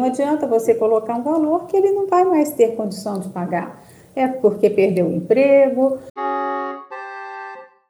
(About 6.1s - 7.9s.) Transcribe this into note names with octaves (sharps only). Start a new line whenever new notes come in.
C#4 F#4 G#4
G4 C5 A5